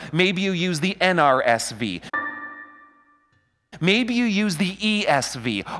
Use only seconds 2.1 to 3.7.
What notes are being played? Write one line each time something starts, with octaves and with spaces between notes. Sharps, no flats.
D6 A6 A#6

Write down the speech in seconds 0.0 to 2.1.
Maybe you use the NRSV.